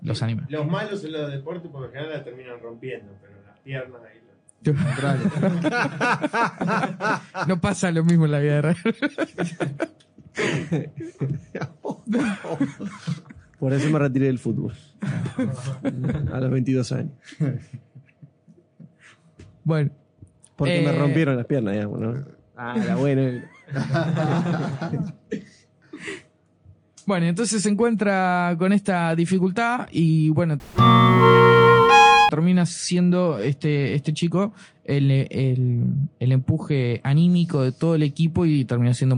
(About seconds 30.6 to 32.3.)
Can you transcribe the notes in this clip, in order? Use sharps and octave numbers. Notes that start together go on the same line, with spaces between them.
B2 F#3 A#3 D6
A#4 C6
G#5